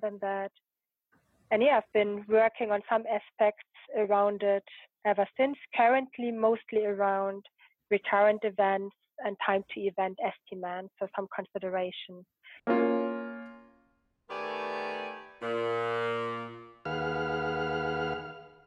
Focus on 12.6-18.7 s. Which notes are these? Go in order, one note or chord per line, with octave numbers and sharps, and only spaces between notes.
A#3 C#4 F4
D#3 A3 B3 G4 D5 G#5
A#2
D#2 G#4 B4 F5 F#5 F6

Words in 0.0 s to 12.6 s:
than that and yeah, I've been working on some aspects around it ever since. Currently, mostly around recurrent events and time to event estimand. So some consideration